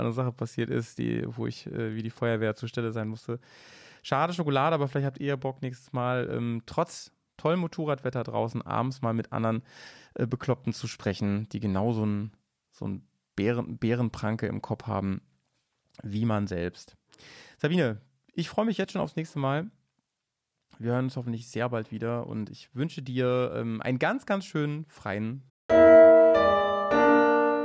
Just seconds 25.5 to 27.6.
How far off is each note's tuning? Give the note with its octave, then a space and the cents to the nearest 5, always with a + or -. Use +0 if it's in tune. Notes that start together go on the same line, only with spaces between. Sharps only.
A#3 +0 E4 -20
G#3 -30 D5 +0
A#3 +0 D4 +0